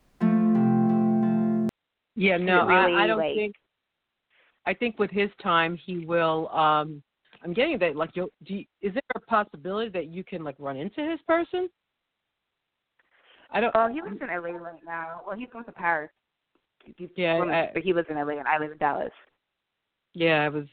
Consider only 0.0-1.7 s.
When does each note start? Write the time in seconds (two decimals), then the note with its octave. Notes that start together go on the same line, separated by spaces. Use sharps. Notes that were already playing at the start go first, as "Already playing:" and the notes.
0.20 F3 A3
0.55 C3
0.89 C3
1.22 F3